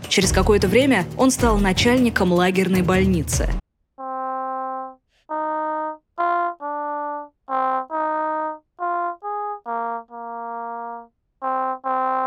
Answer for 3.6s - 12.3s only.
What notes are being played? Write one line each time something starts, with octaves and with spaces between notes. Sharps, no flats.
C4
D#4
F4
D4
C4
D#4
F4
G#4
A#3
A#3
C4
C4